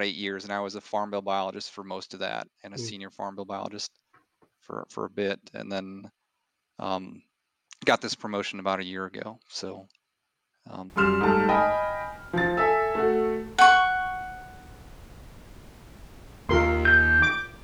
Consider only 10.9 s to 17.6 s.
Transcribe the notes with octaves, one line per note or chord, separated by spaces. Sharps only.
F#2 G3 C6 F6 E7
G#2 G3 A3 A5
D#5 G5 G#5 B5
F3 A6
A4 E5 G#5 E6
A3 F#4
F#5 C#6
D#2 F4 A#4 C6
G6
D6